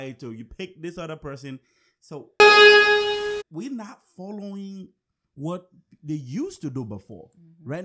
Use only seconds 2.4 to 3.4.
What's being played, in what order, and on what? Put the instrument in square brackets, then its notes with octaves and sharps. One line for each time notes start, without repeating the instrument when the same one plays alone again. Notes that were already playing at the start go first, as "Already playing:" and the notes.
Already playing: [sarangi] G#4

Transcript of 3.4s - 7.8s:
we're not following what they used to do before. Right